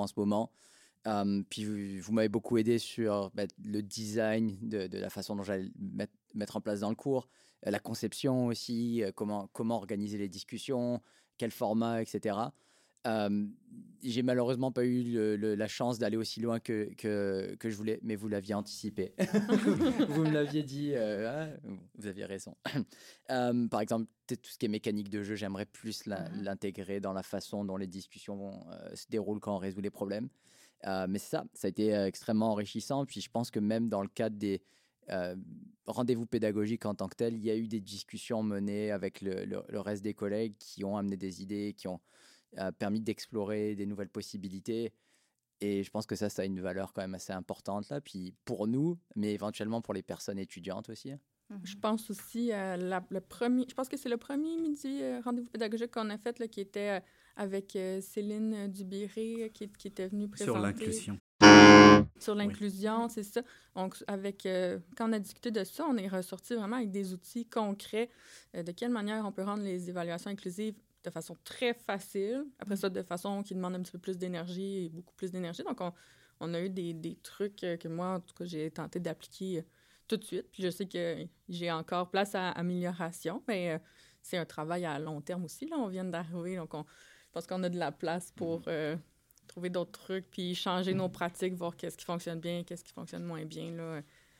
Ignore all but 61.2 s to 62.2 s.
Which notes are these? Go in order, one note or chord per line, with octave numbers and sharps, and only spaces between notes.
D2 G#2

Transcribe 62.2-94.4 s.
Sur l'inclusion, c'est ça. Donc avec quand on a discuté de ça, on est ressorti vraiment avec des outils concrets de quelle manière on peut rendre les évaluations inclusives de façon très facile. Après ça, de façon qui demande un petit peu plus d'énergie et beaucoup plus d'énergie. Donc, on, on, a eu des, des, trucs que moi, en tout cas, j'ai tenté d'appliquer euh, tout de suite. Puis je sais que j'ai encore place à amélioration, mais euh, c'est un travail à long terme aussi. Là, on vient d'arriver, donc on, pense qu'on a de la place pour euh, trouver d'autres trucs, puis changer nos pratiques, voir qu'est-ce qui fonctionne bien, qu'est-ce qui fonctionne moins bien. Là